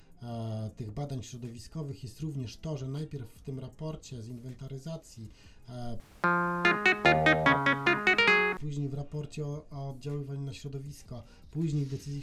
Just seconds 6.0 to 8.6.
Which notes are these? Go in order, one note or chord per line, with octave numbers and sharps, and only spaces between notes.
F3
G#3 F4
F#4
D#2 F4
D#4
C#3 C#4
C#4
G#3 F4
F#4
A#4
F#3 G#4